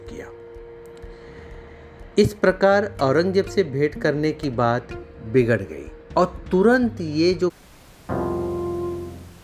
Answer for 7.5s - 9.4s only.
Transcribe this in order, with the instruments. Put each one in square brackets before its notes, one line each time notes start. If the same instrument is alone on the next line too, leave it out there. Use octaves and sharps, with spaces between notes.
[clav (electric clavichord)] C2 B2 F3 [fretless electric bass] F2 [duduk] F4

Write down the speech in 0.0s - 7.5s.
किया। इस प्रकार औरंगज़ेब से भेंट करने की बात बिगड़ गई। और तुरंत ये जो